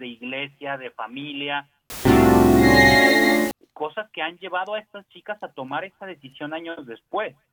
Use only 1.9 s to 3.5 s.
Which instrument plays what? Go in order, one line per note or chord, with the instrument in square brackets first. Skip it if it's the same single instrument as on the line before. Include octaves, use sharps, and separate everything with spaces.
[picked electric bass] C2 A2 C3 [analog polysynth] A3 D4 F4 [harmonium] F#4
[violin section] C#4 A#6 C7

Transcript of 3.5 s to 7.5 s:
cosas que han llevado a estas chicas a tomar esta decisión años después.